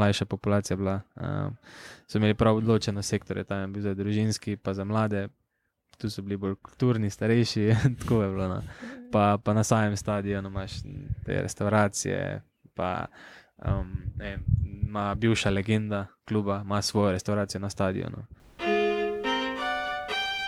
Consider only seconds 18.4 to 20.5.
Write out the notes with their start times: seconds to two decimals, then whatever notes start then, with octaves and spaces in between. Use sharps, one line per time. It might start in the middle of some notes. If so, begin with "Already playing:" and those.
18.58 G#3 F4
19.23 C4 A#4
19.55 D5 F#5
20.08 G5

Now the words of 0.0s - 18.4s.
mlajša populacija bila. Um, so imeli prav odločene sektore, tam je bil za družinski, pa za mlade, tu so bili bolj kulturni, starejši, tako je bilo. No. Pa, pa na samem stadionu imaš te restauracije, pa um, ne, ima bivša legenda kluba, ima svojo restauracijo na stadionu.